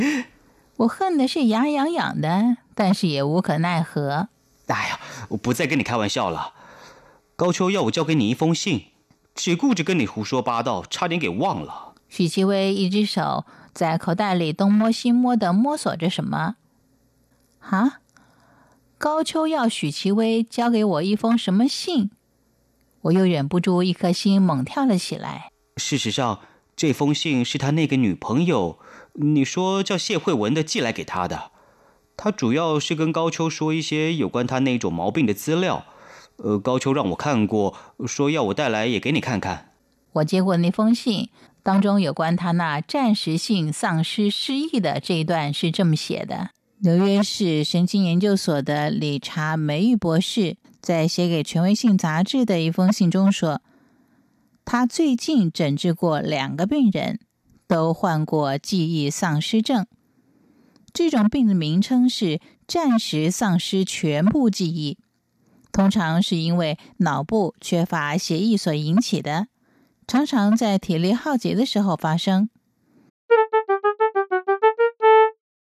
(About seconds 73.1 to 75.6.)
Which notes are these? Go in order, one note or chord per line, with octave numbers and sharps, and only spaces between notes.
A#4
A4
A4
G4
G#4
A4
G4
F#4
G4
A4
A#4
A4